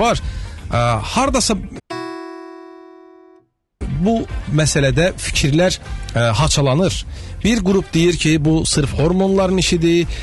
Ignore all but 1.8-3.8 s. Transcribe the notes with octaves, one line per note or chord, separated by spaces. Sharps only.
E4 F#4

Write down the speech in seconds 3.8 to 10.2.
bu məsələdə fikirlər e, haçalanır. Bir qrup deyir ki, bu sırf hormonların işidir.